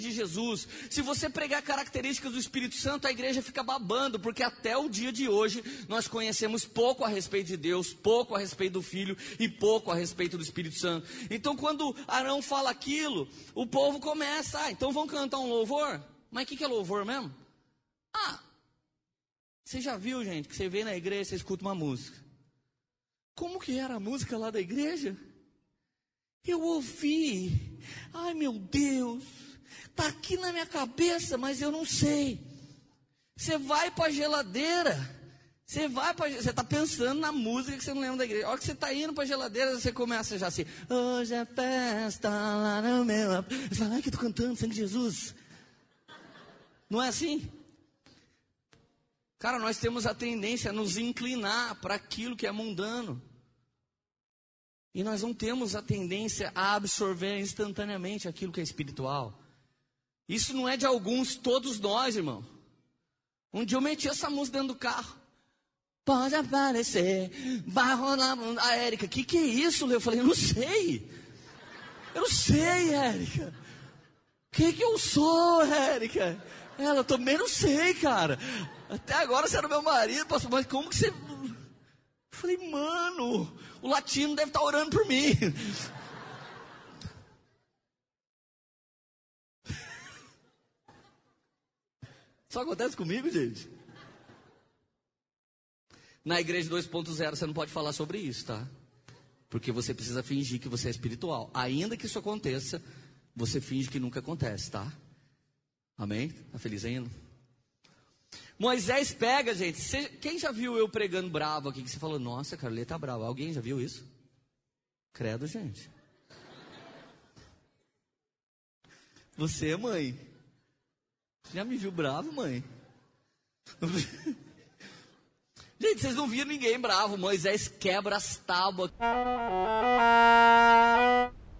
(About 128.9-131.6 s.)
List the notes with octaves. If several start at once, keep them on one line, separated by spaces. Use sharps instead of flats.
A#3
B3
B3
A#3
F#3
A3
B3
A#3
B3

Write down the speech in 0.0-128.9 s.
de Jesus, se você pregar características do Espírito Santo, a igreja fica babando, porque até o dia de hoje nós conhecemos pouco a respeito de Deus, pouco a respeito do Filho e pouco a respeito do Espírito Santo. Então, quando Arão fala aquilo, o povo começa, ah, então vamos cantar um louvor? Mas o que, que é louvor mesmo? Ah, você já viu, gente, que você vem na igreja, você escuta uma música. Como que era a música lá da igreja? Eu ouvi. Ai, meu Deus. Tá aqui na minha cabeça, mas eu não sei. Você vai para a geladeira. Você vai para você está pensando na música que você não lembra da igreja. A hora que você está indo para a geladeira, você começa já assim. Hoje é festa lá no meu. Você fala, ai que eu tô cantando, sangue de Jesus. Não é assim? Cara, nós temos a tendência a nos inclinar para aquilo que é mundano. E nós não temos a tendência a absorver instantaneamente aquilo que é espiritual. Isso não é de alguns, todos nós, irmão. Um dia eu meti essa música dentro do carro. Pode aparecer, vai rolar. A Érica, que que é isso? Eu falei, não sei. Eu não sei, Érica. Que que eu sou, Érica? Ela, também não sei, cara. Até agora você era meu marido, pastor, mas como que você. Eu falei, mano, o latino deve estar orando por mim. Só acontece comigo, gente. Na igreja 2.0 você não pode falar sobre isso, tá? Porque você precisa fingir que você é espiritual. Ainda que isso aconteça, você finge que nunca acontece, tá? Amém? Tá feliz ainda? Moisés pega, gente. Quem já viu eu pregando bravo aqui? Que você falou, nossa, Carolina tá brava. Alguém já viu isso? Credo, gente. Você, mãe. Já me viu bravo, mãe? Gente, vocês não viram ninguém bravo. Moisés quebra as tábuas